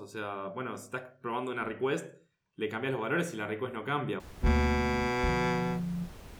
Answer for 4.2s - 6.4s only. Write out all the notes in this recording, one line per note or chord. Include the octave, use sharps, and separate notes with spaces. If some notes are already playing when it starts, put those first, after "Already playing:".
D2 B2 A#3
D3 F3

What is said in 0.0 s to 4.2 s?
O sea, bueno, si estás probando una request, le cambias los valores y la request no cambia.